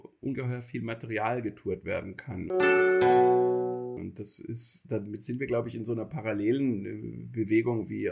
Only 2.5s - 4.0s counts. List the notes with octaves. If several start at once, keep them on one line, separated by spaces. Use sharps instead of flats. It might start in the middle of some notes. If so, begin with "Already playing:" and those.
Already playing: F#3
D4 A4
B2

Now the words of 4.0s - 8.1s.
Und das ist, damit sind wir, glaube ich, in so einer parallelen äh, Bewegung, wie